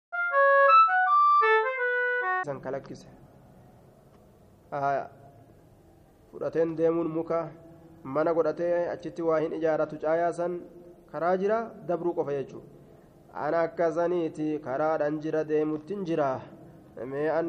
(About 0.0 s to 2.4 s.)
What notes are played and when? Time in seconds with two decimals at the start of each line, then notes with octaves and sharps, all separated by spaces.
0.13 F5
0.32 C#5
0.68 E6
0.89 F#5
1.06 D6
1.42 A4
1.64 C5
1.78 B4
2.22 F#4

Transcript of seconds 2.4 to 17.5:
san kalakkise fudhateen deemuun muka mana godhatee achitti waa hin ijaaratu caayaa san karaa jira dabruu qofa jechuudha ana akkasaniiti karaadhaan jira deemuttiin jira mee an